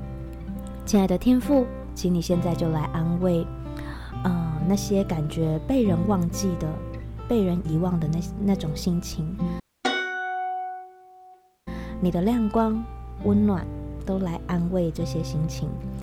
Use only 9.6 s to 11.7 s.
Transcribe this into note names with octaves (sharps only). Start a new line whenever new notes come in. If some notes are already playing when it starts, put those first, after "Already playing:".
F#4 F#5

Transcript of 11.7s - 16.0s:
你的亮光、温暖都来安慰这些心情。